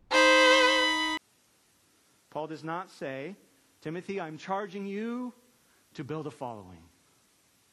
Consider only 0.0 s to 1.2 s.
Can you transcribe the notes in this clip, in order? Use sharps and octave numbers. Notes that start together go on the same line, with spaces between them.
D#4 C5 B5